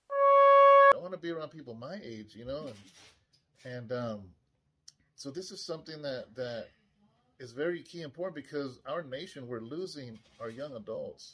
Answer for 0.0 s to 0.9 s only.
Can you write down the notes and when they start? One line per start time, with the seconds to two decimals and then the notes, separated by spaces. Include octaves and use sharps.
0.12 C#5